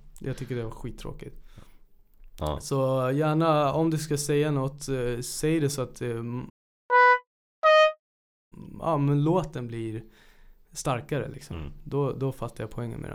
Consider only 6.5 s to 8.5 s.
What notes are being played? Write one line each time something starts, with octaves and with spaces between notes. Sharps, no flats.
B4
D#5